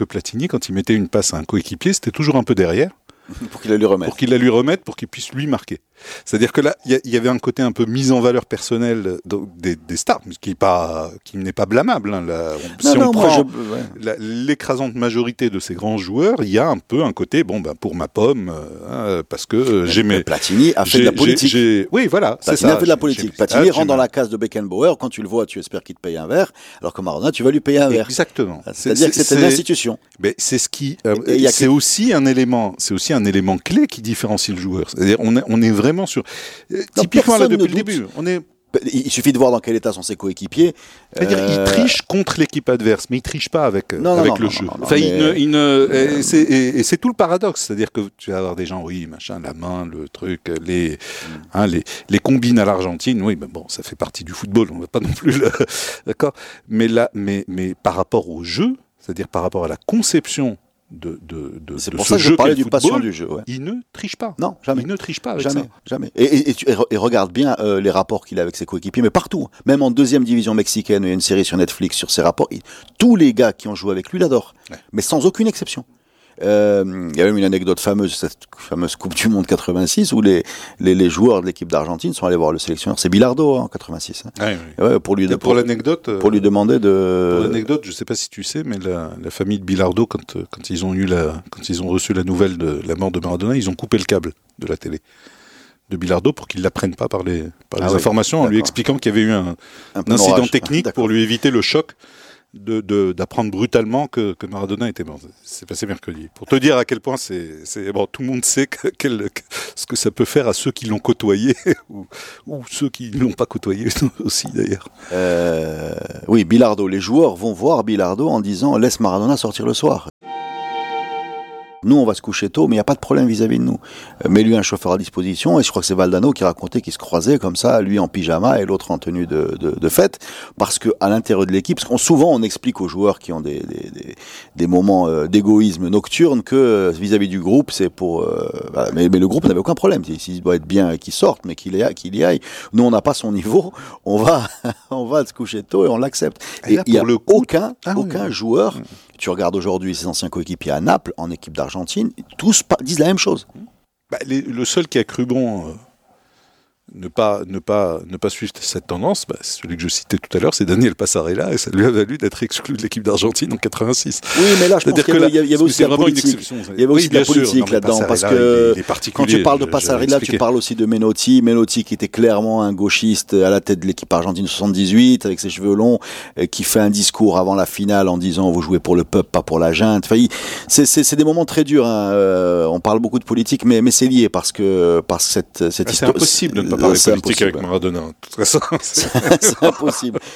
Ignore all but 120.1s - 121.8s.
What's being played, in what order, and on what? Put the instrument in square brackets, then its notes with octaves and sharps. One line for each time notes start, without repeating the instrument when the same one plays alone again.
[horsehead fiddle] A#4 G5